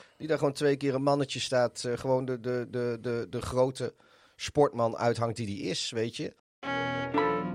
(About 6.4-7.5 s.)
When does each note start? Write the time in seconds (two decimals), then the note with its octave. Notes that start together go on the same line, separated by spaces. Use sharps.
6.62 E2 B2 C#4 A#4
7.14 E2 F3 F#3 D4 A4 B5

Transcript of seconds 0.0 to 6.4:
Die daar gewoon twee keer een mannetje staat. gewoon de, de, de, de, de grote sportman uithangt die die is, weet je.